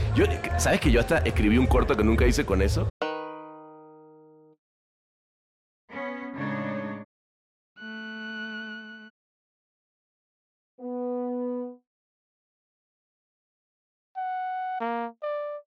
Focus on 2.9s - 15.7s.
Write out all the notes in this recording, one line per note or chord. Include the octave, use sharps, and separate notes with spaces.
D#3 B4
B3 C#4
A2 C#3 G#3 D4 D#4 C#5
A3 F#6
B3
F#5
A#3
D5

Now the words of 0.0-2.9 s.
Yo, ¿Sabes que yo hasta escribí un corto que nunca hice con eso?